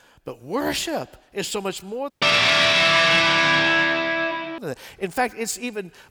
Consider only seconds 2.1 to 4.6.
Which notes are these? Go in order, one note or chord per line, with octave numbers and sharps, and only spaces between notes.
E4 D5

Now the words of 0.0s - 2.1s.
But worship is so much more